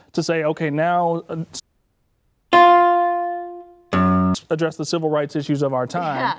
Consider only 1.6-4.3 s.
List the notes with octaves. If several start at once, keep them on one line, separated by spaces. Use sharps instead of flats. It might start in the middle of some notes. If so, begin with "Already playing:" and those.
F4
F#2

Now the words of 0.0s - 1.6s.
to say, okay, now uh,